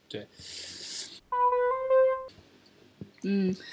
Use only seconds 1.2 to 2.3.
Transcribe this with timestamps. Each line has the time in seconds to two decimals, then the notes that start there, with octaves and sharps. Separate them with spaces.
1.32 B4
1.52 B4
1.71 C5
1.90 C5